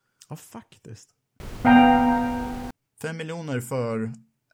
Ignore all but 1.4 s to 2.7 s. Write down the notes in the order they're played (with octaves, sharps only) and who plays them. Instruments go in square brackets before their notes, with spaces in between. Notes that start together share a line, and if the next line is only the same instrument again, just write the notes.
[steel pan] B3 F5 G5 A#5